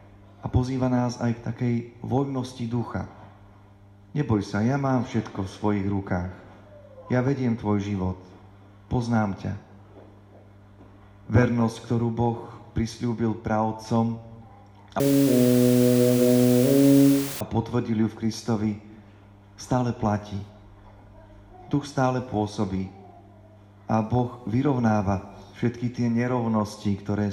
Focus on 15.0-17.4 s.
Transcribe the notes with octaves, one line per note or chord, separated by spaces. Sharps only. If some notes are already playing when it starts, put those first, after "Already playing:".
Already playing: C#3
B2
B2
C#3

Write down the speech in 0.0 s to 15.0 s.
a pozýva nás aj k takej voľnosti ducha. Neboj sa, ja mám všetko v svojich rukách. Ja vediem tvoj život. Poznám ťa. Vernosť, ktorú Boh prislúbil pravcom a